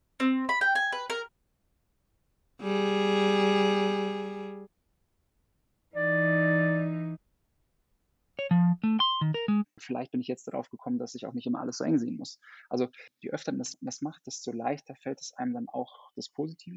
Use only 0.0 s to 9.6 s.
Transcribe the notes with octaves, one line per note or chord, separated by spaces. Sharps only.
C4
B5
G5
G#5
B4
A#4
G3 G#4
E3 D#4 D5
C#5
F3
A3
C6
D#3
A#4
G#3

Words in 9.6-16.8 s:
Vielleicht bin ich jetzt darauf gekommen, dass ich auch nicht immer alles so eng sehen muss. Also je öfter man das, das macht, desto leichter fällt es einem dann auch, das Positive